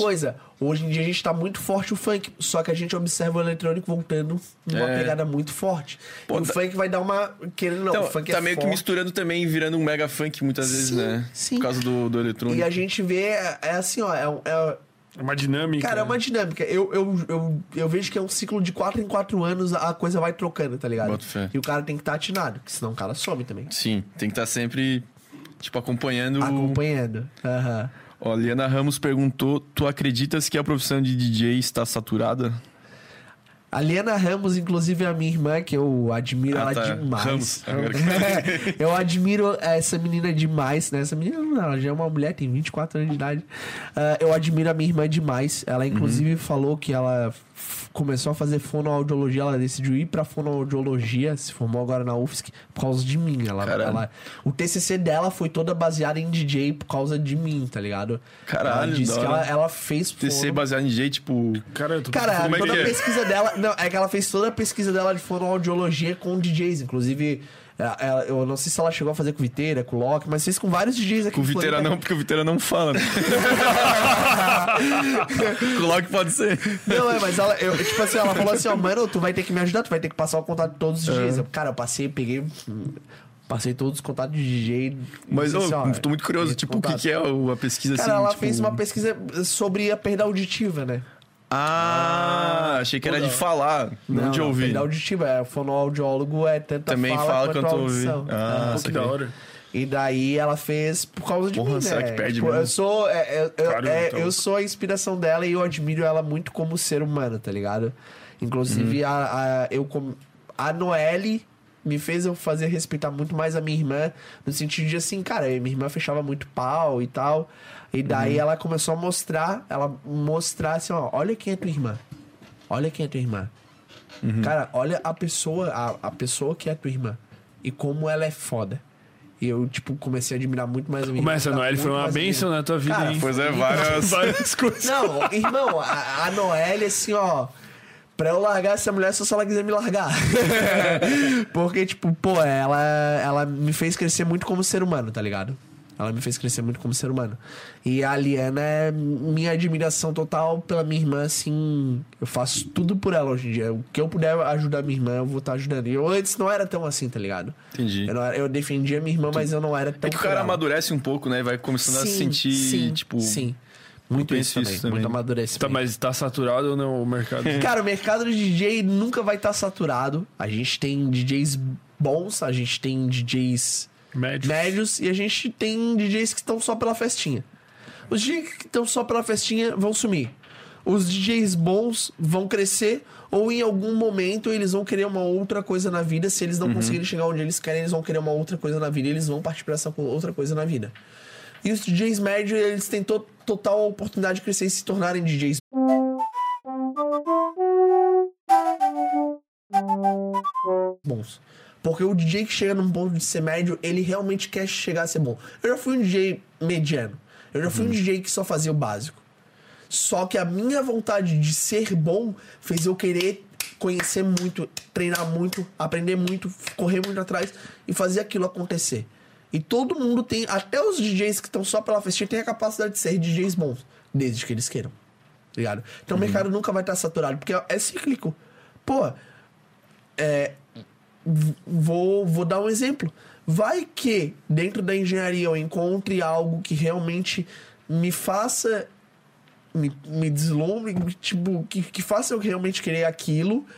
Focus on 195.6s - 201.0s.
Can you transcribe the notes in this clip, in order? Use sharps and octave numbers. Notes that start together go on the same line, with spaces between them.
C4
E5
A5
B5
C4
D4 D6
D6
E4 C6
F#4
G5
E4 G5
F#5
D4 G5
F#5
D4
G3 G5
A5
G5
B5
D6
C6
F#3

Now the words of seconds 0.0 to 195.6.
coisa, hoje em dia a gente tá muito forte o funk, só que a gente observa o eletrônico voltando numa É. pegada muito forte. Pô, e o tá- funk vai dar uma. Querendo não, Então, o funk tá é meio que forte. misturando também, virando um mega funk muitas vezes, Sim, né? sim. Por causa do, do eletrônico. E a gente vê, é, é assim, ó, é, um- é- É uma dinâmica. Cara, é uma dinâmica. Eu, eu, eu, eu vejo que é um ciclo de 4 em 4 anos a coisa vai trocando, tá ligado? Boto fé. E o cara tem que estar atinado, porque senão o cara some também. Sim, tem que estar sempre, tipo, acompanhando. Acompanhando. Aham. Ó, Liana Ramos perguntou: Tu acreditas que a profissão de DJ está saturada? A Liana Ramos, inclusive, é a minha irmã, que eu admiro Ah, ela tá. demais. Ramos. eu admiro essa menina demais, né? Essa menina, não, ela já é uma mulher, tem 24 anos de idade. Ah, eu admiro a minha irmã demais. Ela, inclusive, falou que ela começou a fazer fonoaudiologia. Ela decidiu ir pra fonoaudiologia, se formou agora na UFSC, por causa de mim. Ela, Caralho. ela- o TCC dela foi toda baseada em DJ por causa de mim, tá ligado? Caralho, ela disse que ela, ela fez TC fono- baseado em DJ, tipo. Cara, eu tô Cara, Como é toda que a é? pesquisa dela. Não, é que ela fez toda a pesquisa dela de fonoaudiologia com DJs. Inclusive, ela- ela- eu não sei se ela chegou a fazer com Viteira, com Loki, mas fez com vários DJs aqui Com o Viteira não, porque o Viteira não fala. Né? Coloque pode ser. Não, é, mas ela, eu, tipo assim, ela falou assim, ó, mano, tu vai ter que me ajudar, tu vai ter que passar o contato de todos os DJs. Eu, cara, eu passei, peguei. Passei todos os contatos de DJ. Mas ô, ó, tô muito curioso, tipo, o que, que é o- a pesquisa Cara, assim? ela tipo- fez uma pesquisa sobre a perda auditiva, né? Ah, achei que era de falar, não, de não, ouvir. Perda auditiva. É, fonoaudiólogo é tanto Também fala, fala quanto ouvir. audição. Ah, Pô, que da hora. E daí ela fez por causa de Porra, mim, será né? que perde Tipo, mesmo? eu sou. é, é, eu, Claro, é, então. eu sou a inspiração dela e eu admiro ela muito como ser humano, tá ligado? Inclusive, Uhum. a, a, eu, com- a Noelle me fez eu fazer respeitar muito mais a minha irmã, no sentido de assim, cara, minha irmã fechava muito pau e tal. E daí Uhum. ela começou a mostrar, ela mostrar assim, ó, olha quem é tua irmã. Olha quem é tua irmã. Uhum. Cara, olha a pessoa, a, a pessoa que é tua irmã. E como ela é foda. E eu, tipo, comecei a admirar muito mais a minha Ô, Mestre, a irmã, Noelle foi uma a bênção irmã. na tua vida, Cara, hein? Pois é, várias. Várias coisas. Não, irmão, a, a Noelle, assim, ó. Pra eu largar essa mulher só se ela quiser me largar. Porque, tipo, pô, ela, ela me fez crescer muito como ser humano, tá ligado? Ela me fez crescer muito como ser humano. E a Liana é minha admiração total pela minha irmã, assim. Eu faço tudo por ela hoje em dia. O que eu puder ajudar minha irmã, eu vou estar ajudando. E eu antes não era tão assim, tá ligado? Entendi. Eu, era- eu defendia minha irmã, mas eu não era tão. É que o cara ela. amadurece um pouco, né? Vai começando a se Sim, sentir, sim, tipo. Sim. Muito isso, também, isso também. Muito amadurecimento. Tá, mas tá saturado ou não o mercado? Cara, o mercado de DJ nunca vai estar saturado. A gente tem DJs bons, a gente tem DJs Médio. médios e a gente tem DJs que estão só pela festinha. Os DJs que estão só pela festinha vão sumir. Os DJs bons vão crescer ou em algum momento eles vão querer uma outra coisa na vida. Se eles não conseguirem chegar onde eles querem, eles vão querer uma outra coisa na vida e eles vão partir pra essa outra coisa na vida. E os DJs médios, eles têm to- total oportunidade de crescer e se tornarem DJs